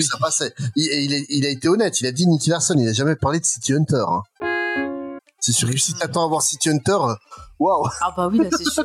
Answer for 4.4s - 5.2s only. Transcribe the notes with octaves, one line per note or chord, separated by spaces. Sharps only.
F4 G#4
C#4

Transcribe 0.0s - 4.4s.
ça passait. Il, il, a, il a été honnête, il a dit Nicky Larson, il a jamais parlé de City Hunter. hein.